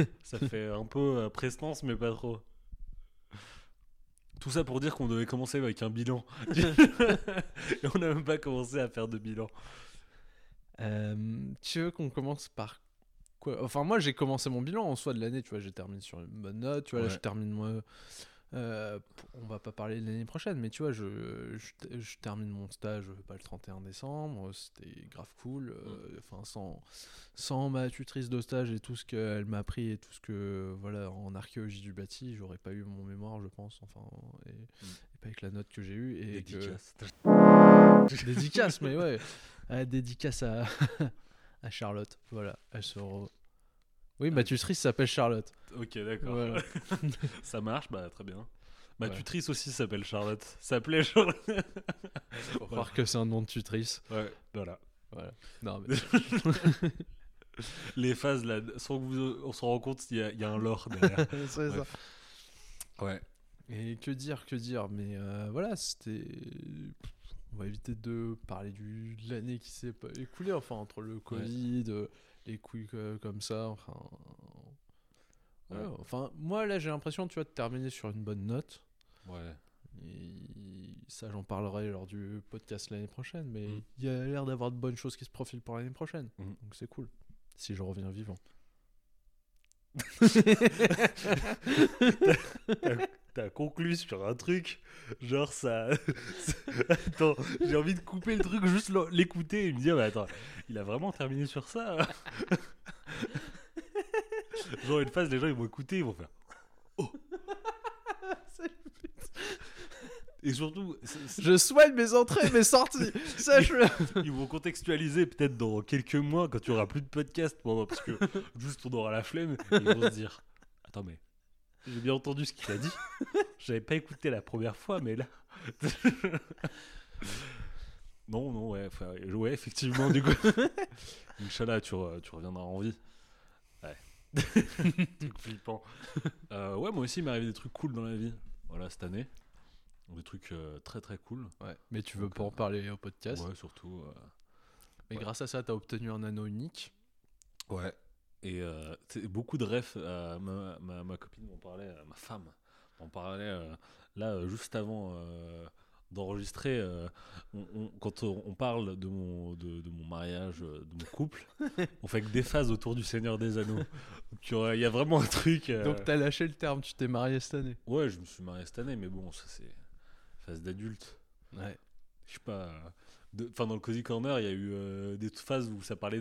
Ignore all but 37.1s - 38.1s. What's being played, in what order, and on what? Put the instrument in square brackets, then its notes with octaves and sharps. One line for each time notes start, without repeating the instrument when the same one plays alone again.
[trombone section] C#3 F3 G#3 B3 C#4 D4